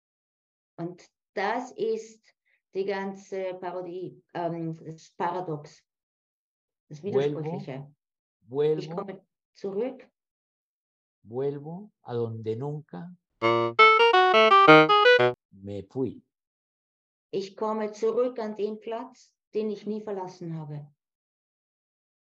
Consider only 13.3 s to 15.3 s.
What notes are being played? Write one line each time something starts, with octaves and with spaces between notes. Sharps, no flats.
A#2
A4
A#4
F#4
A3
G4
D#3
G#4
B4
B2